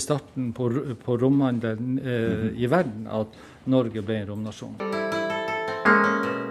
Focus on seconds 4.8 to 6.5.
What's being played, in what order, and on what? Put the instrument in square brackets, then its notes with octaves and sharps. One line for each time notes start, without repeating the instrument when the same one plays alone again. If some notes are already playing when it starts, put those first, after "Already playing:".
Already playing: [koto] G3 C4 A4
E4
E4
A4
A4
C4
[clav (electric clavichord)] G#3 A#3 [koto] C#4
[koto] C#4
B2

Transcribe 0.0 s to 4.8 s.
starten på, på romhandelen eh, i verden at Norge ble en romnasjon.